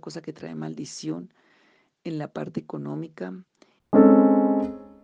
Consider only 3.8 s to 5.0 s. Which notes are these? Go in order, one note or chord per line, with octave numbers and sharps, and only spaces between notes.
G#3 C4 C#4 D#4 A4